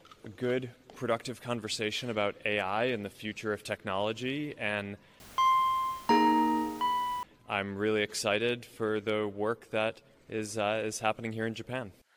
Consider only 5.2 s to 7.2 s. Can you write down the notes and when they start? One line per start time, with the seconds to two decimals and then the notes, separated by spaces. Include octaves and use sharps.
5.38 C6
6.09 A#3 D#4 G#4 A#5
6.81 B5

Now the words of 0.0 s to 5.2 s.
good, productive conversation about AI and the future of technology, and